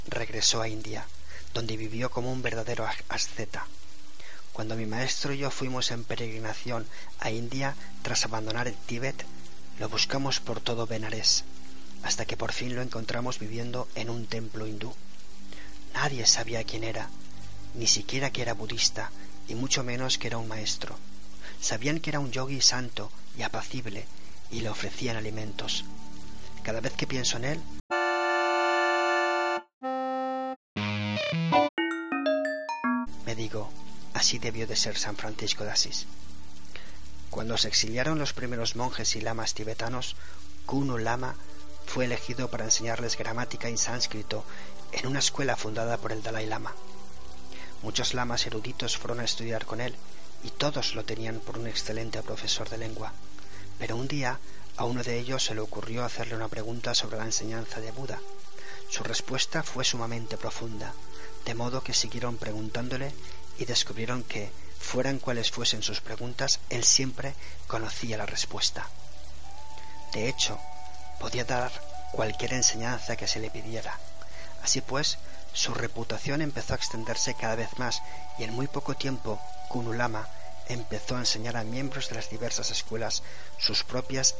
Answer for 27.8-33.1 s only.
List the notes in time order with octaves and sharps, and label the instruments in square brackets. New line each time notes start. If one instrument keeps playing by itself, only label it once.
[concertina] F4 D5 F#5 A5 F6
C4
[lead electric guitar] G#2
D5 D#5
E3
[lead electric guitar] D4 [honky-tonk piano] D5 F#5 B5
[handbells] E4
F6
C#4
D#5
A6
A#5
B3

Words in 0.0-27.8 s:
regresó a India, donde vivió como un verdadero asceta. Cuando mi maestro y yo fuimos en peregrinación a India tras abandonar el Tíbet, lo buscamos por todo Benares, hasta que por fin lo encontramos viviendo en un templo hindú. Nadie sabía quién era, ni siquiera que era budista, y mucho menos que era un maestro. Sabían que era un yogi santo y apacible, y le ofrecían alimentos. Cada vez que pienso en él,